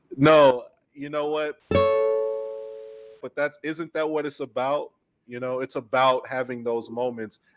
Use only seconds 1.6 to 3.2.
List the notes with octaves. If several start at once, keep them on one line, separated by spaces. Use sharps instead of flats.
A4 C#5